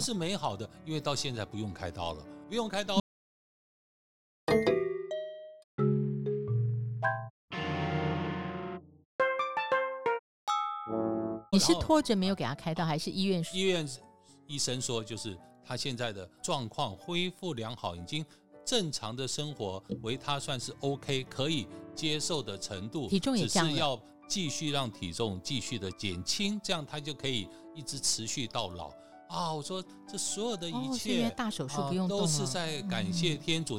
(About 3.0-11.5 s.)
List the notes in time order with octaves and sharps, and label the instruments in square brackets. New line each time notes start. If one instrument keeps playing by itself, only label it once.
[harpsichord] D#3 A3 [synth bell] A#6 C7
[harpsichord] E3 [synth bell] F#4 G4
[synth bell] D#5
[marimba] C#3 G#3 F#4 G#4 E6
G#4
A#2
E5 G5 B5 C6 G6 G#6
[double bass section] F2 D3 D#3 [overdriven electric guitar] F#3 F4
[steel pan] C5
D6
A5
C5
A#4
[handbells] G#5 D#6 E6
[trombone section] A#1 F#2 A2